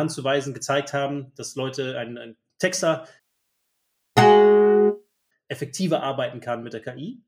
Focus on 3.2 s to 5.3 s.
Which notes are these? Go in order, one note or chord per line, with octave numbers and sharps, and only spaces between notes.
G#3 F#4 G#4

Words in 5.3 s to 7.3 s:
effektiver arbeiten kann mit der KI.